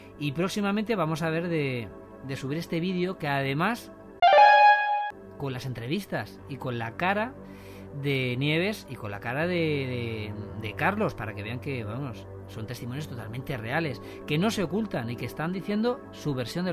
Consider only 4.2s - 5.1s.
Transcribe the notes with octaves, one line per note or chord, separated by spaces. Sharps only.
F5
G5
D5
G#5